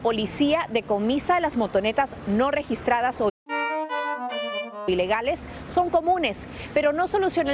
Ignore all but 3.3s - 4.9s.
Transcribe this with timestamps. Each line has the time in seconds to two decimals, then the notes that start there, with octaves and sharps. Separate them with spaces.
3.49 D4 A#4
3.69 D#4
3.90 D4 B4
4.04 D4
4.17 B3
4.30 A#3 D5
4.41 A#3
4.50 G#3
4.61 A#3
4.71 G#3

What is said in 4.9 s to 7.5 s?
ilegales son comunes, pero no solucionan